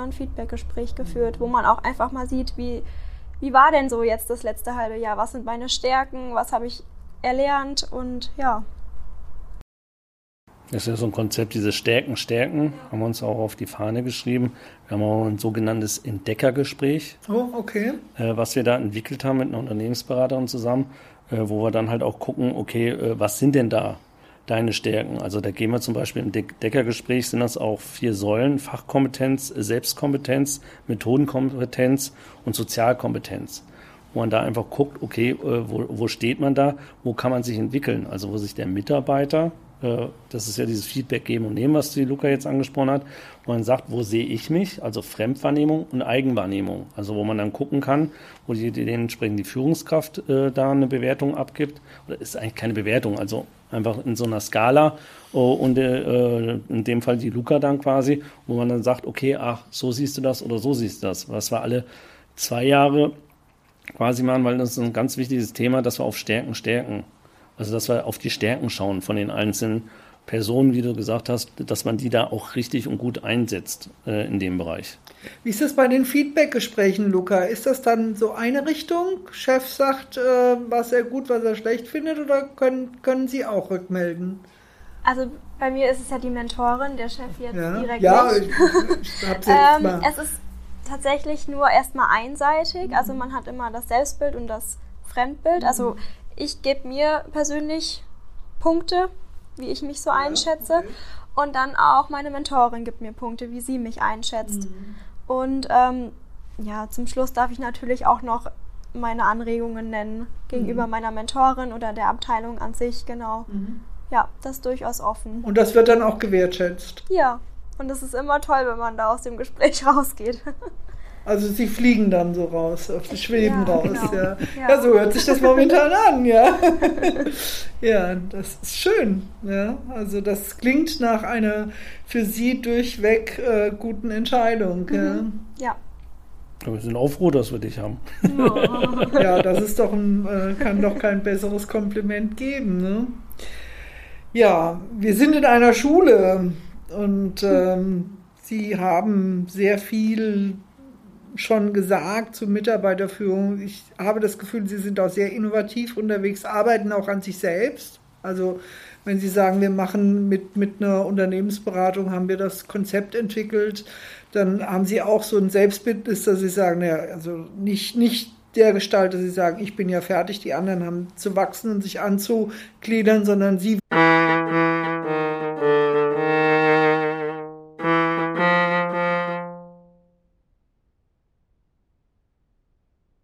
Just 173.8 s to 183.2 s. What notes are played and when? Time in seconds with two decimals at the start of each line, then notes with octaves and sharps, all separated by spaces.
173.92 E3
174.48 E3
175.04 D#3
175.59 D3
176.14 D#3
177.81 E3
178.36 F3
178.92 F3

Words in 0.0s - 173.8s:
ein Feedbackgespräch geführt, wo man auch einfach mal sieht, wie, wie war denn so jetzt das letzte halbe Jahr? Was sind meine Stärken? Was habe ich erlernt? Und ja. Das ist ja so ein Konzept, diese Stärken, Stärken, haben wir uns auch auf die Fahne geschrieben. Wir haben auch ein sogenanntes Entdeckergespräch. Oh, okay. Äh, was wir da entwickelt haben mit einer Unternehmensberaterin zusammen. Äh, wo wir dann halt auch gucken, okay, äh, was sind denn da deine Stärken? Also da gehen wir zum Beispiel im Deckergespräch, sind das auch vier Säulen, Fachkompetenz, Selbstkompetenz, Methodenkompetenz und Sozialkompetenz. Wo man da einfach guckt, okay, äh, wo, wo steht man da, wo kann man sich entwickeln? Also wo sich der Mitarbeiter das ist ja dieses Feedback geben und nehmen, was die Luca jetzt angesprochen hat, wo man sagt, wo sehe ich mich, also Fremdwahrnehmung und Eigenwahrnehmung, also wo man dann gucken kann, wo die, die dementsprechend die Führungskraft äh, da eine Bewertung abgibt, oder ist eigentlich keine Bewertung, also einfach in so einer Skala. Oh, und äh, in dem Fall die Luca dann quasi, wo man dann sagt, okay, ach, so siehst du das oder so siehst du das, was wir alle zwei Jahre quasi machen, weil das ist ein ganz wichtiges Thema, dass wir auf Stärken stärken. Also, dass wir auf die Stärken schauen von den einzelnen Personen, wie du gesagt hast, dass man die da auch richtig und gut einsetzt äh, in dem Bereich. Wie ist das bei den Feedback-Gesprächen, Luca? Ist das dann so eine Richtung? Chef sagt, äh, was er gut, was er schlecht findet, oder können, können Sie auch rückmelden? Also bei mir ist es ja die Mentorin, der Chef jetzt ja. direkt. Ja, ich, ich hab's jetzt ähm, mal. Es ist tatsächlich nur erstmal einseitig. Also man hat immer das Selbstbild und das Fremdbild. Also ich gebe mir persönlich Punkte, wie ich mich so einschätze. Okay. Und dann auch meine Mentorin gibt mir Punkte, wie sie mich einschätzt. Mhm. Und ähm, ja, zum Schluss darf ich natürlich auch noch meine Anregungen nennen gegenüber mhm. meiner Mentorin oder der Abteilung an sich, genau. Mhm. Ja, das ist durchaus offen. Und das wird dann auch gewertschätzt. Ja, und es ist immer toll, wenn man da aus dem Gespräch rausgeht. Also sie fliegen dann so raus, auf die schweben ja, raus. Genau. Ja. ja. ja, so hört sich das momentan an, ja. ja, das ist schön. Ja, also das klingt nach einer für sie durchweg äh, guten Entscheidung. Mhm. Ja. Aber wir sind auch froh, dass wir dich haben. ja, das ist doch ein, äh, kann doch kein besseres Kompliment geben. Ne? Ja, wir sind in einer Schule und ähm, Sie haben sehr viel schon gesagt zur Mitarbeiterführung. Ich habe das Gefühl, Sie sind auch sehr innovativ unterwegs, arbeiten auch an sich selbst. Also wenn Sie sagen, wir machen mit, mit einer Unternehmensberatung, haben wir das Konzept entwickelt, dann haben Sie auch so ein Selbstbildnis, dass Sie sagen, naja, also nicht, nicht der Gestalt, dass Sie sagen, ich bin ja fertig, die anderen haben zu wachsen und sich anzugliedern, sondern Sie